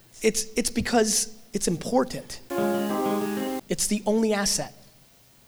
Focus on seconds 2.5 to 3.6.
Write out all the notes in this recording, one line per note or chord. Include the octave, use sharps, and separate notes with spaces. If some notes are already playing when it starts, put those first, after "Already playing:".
Already playing: C#4 F4
G#3
G#3
C4 D#4 G4
G#3
G#3
C4